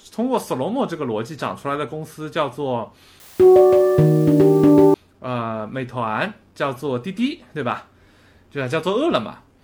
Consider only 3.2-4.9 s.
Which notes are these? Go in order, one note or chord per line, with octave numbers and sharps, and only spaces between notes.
F#4
D5
D5
D#3
D4
G4
D4
G4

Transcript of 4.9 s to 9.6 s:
呃美团，叫做滴滴，对吧？对吧？叫做饿了么，